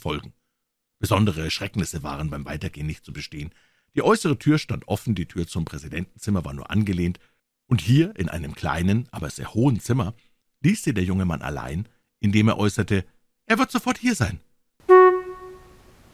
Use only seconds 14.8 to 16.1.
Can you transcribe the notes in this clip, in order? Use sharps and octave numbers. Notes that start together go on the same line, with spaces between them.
F#4